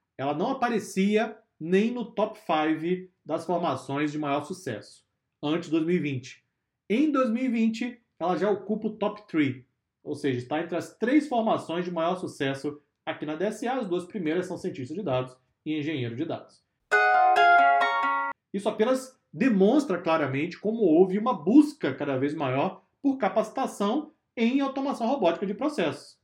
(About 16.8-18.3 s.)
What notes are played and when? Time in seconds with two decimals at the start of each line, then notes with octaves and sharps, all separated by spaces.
16.92 G#4 D#5 F#5
17.14 F4
17.36 G#4 F5 G#5
17.58 C#4
17.80 C#4 A#5 C#6
18.03 C#4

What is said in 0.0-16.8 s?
ela não aparecia nem no top 5 das formações de maior sucesso antes de 2020. Em 2020, ela já ocupa o top 3, ou seja, está entre as três formações de maior sucesso aqui na DSA. As duas primeiras são cientista de dados e engenheiro de dados.